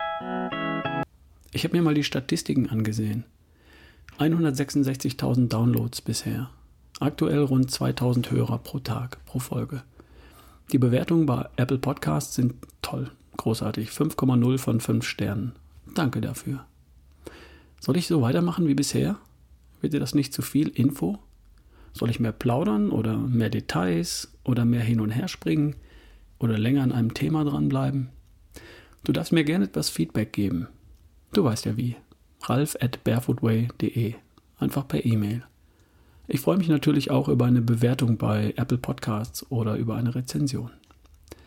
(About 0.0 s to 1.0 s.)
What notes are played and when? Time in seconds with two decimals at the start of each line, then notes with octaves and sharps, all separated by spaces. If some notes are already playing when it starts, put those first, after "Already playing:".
Already playing: E5 G#5
0.21 F#3 B3
0.52 E3 G#3 C#4 C#5 E5
0.85 C#3 E3 B3 E5 G#5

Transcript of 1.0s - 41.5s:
Ich habe mir mal die Statistiken angesehen. 166.000 Downloads bisher. Aktuell rund 2000 Hörer pro Tag, pro Folge. Die Bewertungen bei Apple Podcasts sind toll, großartig. 5,0 von 5 Sternen. Danke dafür. Soll ich so weitermachen wie bisher? Wird dir das nicht zu viel Info? Soll ich mehr plaudern oder mehr Details oder mehr hin und her springen oder länger an einem Thema dranbleiben? Du darfst mir gerne etwas Feedback geben. Du weißt ja wie. Ralf at barefootway.de. Einfach per E-Mail. Ich freue mich natürlich auch über eine Bewertung bei Apple Podcasts oder über eine Rezension.